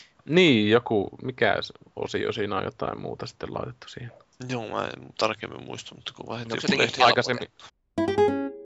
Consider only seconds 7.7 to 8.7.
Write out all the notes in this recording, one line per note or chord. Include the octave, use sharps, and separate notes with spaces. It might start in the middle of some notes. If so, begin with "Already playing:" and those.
E4
G4
G#4
C#4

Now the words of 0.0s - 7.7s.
Niin, joku, mikä osio siinä on jotain muuta sitten laitettu siihen. Joo, mä en tarkemmin muista, mutta kun vähän... Onko se jotenkin aikaisemmin...